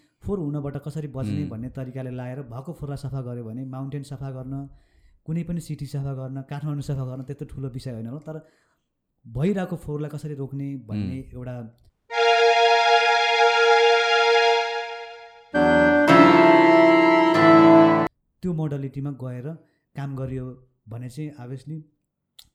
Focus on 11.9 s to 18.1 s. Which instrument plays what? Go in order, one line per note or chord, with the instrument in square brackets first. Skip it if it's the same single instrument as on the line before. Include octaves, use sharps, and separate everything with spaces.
[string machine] A#4 F5 G#5
[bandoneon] E2 F#3 G6 [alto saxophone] D4
[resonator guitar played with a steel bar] G2 C#3 F3 [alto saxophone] E4 [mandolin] A4 E5 [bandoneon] A#5 C6
[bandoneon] A2 D3 E3 [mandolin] D4 E5 [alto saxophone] E4